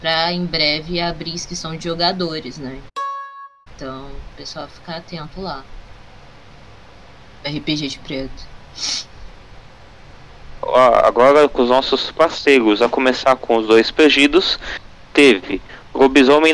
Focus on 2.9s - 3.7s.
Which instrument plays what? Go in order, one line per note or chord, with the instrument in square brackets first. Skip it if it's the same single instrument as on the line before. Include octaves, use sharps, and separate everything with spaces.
[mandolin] C#5